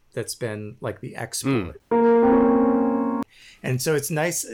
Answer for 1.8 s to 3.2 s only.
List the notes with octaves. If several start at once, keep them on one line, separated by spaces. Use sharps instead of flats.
A#3
C4
C#4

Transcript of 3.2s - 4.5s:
Mm. And so it's nice.